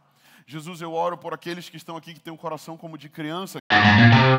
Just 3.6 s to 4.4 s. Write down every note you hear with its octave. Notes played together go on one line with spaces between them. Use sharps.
G#2
G#2
A#2
C3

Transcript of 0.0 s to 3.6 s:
Jesus, eu oro por aqueles que estão aqui que têm um coração como de criança,